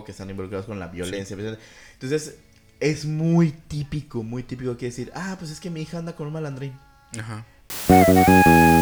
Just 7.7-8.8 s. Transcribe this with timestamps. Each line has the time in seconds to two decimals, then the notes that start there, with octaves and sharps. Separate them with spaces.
7.90 F#2 F#5
8.02 E5
8.08 F#2
8.15 F#5
8.27 F#2 G#5
8.46 E2